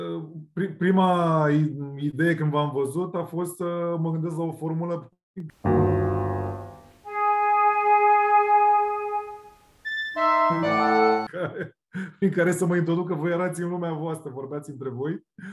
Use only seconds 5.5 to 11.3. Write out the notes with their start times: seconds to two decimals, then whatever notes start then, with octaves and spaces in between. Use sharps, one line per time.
5.64 G1 D#2 F#4
7.05 G#4 G#5
9.85 A6
10.16 D#4 E5 C6
10.50 E3
10.63 A2 D5 F#5 F#6
10.80 A4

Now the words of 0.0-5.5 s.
prima i- idee când v-am văzut a fost să mă gândesc la o formulă prin